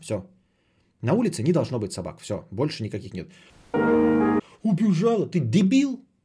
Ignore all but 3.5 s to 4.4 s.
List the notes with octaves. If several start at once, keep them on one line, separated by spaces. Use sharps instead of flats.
G#2 D#3 G#3 A#3 A#4
G#4 G#5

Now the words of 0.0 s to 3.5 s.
Все. На улице не должно быть собак. Все, больше никаких нет.